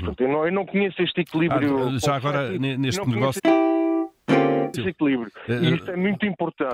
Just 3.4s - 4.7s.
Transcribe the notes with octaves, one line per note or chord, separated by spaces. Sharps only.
E4 G4
D3 A#3 C4 C#4 F4 G4